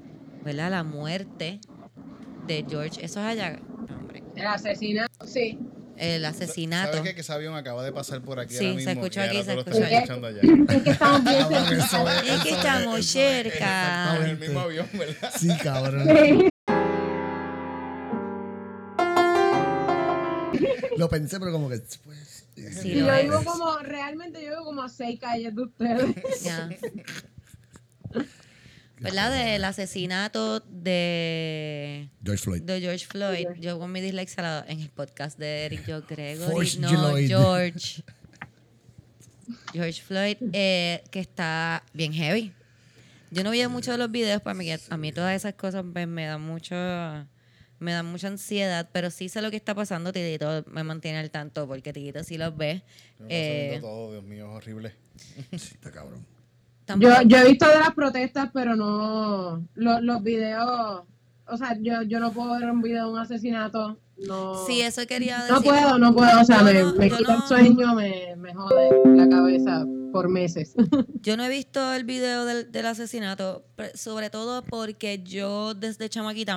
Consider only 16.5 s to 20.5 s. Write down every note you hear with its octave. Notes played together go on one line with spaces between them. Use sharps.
F2 E3 G3 C4 G#4
G2 G3 A#3
F4
F4
G4
F2 C#3 E3 G4
F4
E4
F4
E4